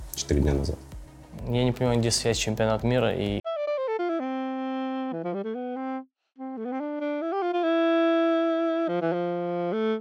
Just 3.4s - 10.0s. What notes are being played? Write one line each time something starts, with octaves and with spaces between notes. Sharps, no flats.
E5
D5
D5
C5
A4
F4
E4
C4
E3
F3
G3
A3
B3
C4
C4
A3
B3
C4
D4
D4
E4
G4
F4
F4
E4
F3
E3
F3
A3